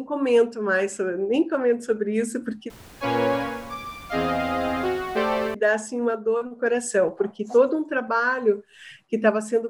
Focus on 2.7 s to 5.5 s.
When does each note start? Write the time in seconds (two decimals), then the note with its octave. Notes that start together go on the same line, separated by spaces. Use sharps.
3.00 A#2 A#3 C#4 B4 C#5 G#5
3.69 D6
4.09 E2 C4 G#4 D#5 F5
4.83 F#4
5.15 A3 G4 A4 C5 D5